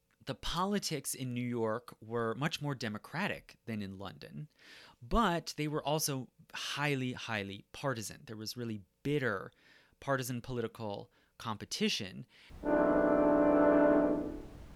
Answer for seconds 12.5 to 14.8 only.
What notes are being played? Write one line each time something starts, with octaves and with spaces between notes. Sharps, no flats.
B1 E2 A3 C4 D4